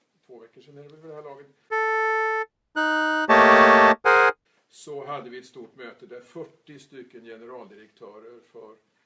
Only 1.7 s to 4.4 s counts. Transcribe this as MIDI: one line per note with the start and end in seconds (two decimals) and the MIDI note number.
1.71 2.42 69
2.76 3.25 63
2.76 3.25 90
3.29 3.92 57
3.29 3.92 58
3.29 3.92 67
3.29 3.92 73
3.29 3.92 75
3.29 3.92 81
4.05 4.29 68
4.05 4.29 70
4.05 4.29 72
4.05 4.29 78
4.05 4.29 80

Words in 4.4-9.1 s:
så hade vi ett stort möte där 40 stycken generaldirektörer för